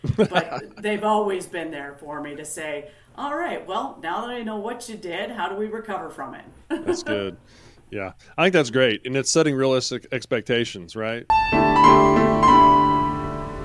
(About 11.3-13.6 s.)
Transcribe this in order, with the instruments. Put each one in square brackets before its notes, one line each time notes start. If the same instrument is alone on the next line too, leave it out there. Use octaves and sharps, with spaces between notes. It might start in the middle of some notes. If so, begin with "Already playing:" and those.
Already playing: [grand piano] A5
[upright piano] D3 A3 E4 G4
[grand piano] B5
[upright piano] D3 A3 E4 G4 [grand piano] C6
[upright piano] D3 A3 E4 G4
[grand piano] C6
[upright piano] D3 A3 E4 G4 [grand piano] B5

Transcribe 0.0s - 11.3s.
But they've always been there for me to say, all right, well, now that I know what you did, how do we recover from it? That's good. Yeah, I think that's great, and it's setting realistic expectations, right?